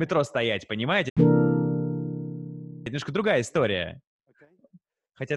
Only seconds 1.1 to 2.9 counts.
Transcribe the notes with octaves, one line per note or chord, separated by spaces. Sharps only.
C3 E3 A#3 D4 A4 A#4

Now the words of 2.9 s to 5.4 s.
Это немножко другая история. Хотя